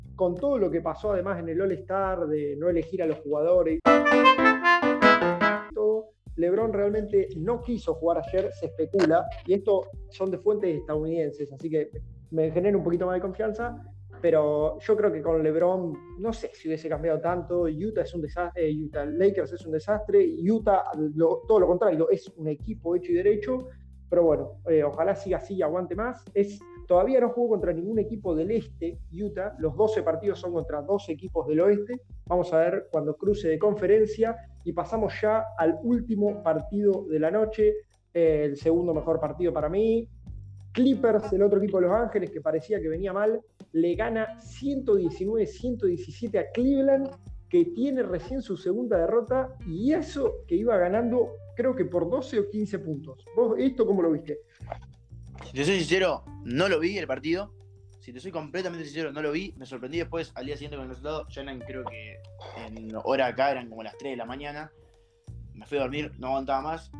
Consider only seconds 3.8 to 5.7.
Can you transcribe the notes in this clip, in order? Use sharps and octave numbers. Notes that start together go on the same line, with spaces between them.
B3 D4 E5
D5
B3 D4
C5
C4 E4
A4
F4
B3 D4
G#3 B3 E4
F3
G#3 E4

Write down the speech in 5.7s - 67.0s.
y todo, LeBron realmente no quiso jugar ayer, se especula, y esto son de fuentes estadounidenses, así que me genera un poquito más de confianza pero yo creo que con LeBron, no sé si hubiese cambiado tanto. Utah es un desastre, eh, Utah Lakers es un desastre, Utah, todo lo contrario, es un equipo hecho y derecho. Pero bueno, eh, ojalá siga así y aguante más. Es, todavía no jugó contra ningún equipo del este, Utah. Los 12 partidos son contra dos equipos del oeste. Vamos a ver cuando cruce de conferencia. Y pasamos ya al último partido de la noche. Eh, el segundo mejor partido para mí. Clippers, el otro equipo de Los Ángeles, que parecía que venía mal, le gana 119-117 a Cleveland, que tiene recién su segunda derrota, y eso que iba ganando, creo que por 12 o 15 puntos. ¿Vos esto cómo lo viste? Si te soy sincero, no lo vi el partido. Si te soy completamente sincero, no lo vi. Me sorprendí después, al día siguiente con el resultado. Ya creo que en hora acá eran como las 3 de la mañana. Me fui a dormir, no aguantaba más.